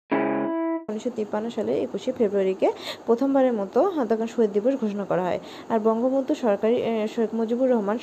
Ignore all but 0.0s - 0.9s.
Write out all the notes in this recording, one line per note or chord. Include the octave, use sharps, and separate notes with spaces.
C#3 G#3 C#4 E4